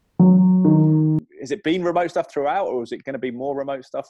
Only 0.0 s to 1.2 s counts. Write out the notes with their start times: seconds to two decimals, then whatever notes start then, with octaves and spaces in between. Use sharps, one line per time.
0.19 F#3
0.65 D#3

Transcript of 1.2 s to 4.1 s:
Is it been remote stuff throughout, or is it going to be more remote stuff,